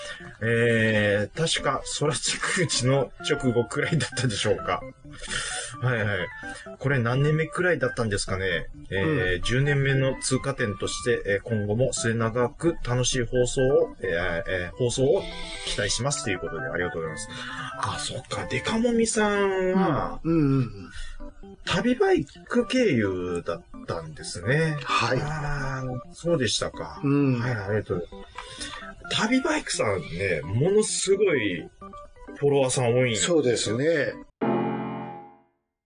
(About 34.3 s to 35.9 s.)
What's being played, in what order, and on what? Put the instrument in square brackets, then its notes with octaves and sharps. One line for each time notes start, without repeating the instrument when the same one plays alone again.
[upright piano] D2 C3 F3 A3 C#4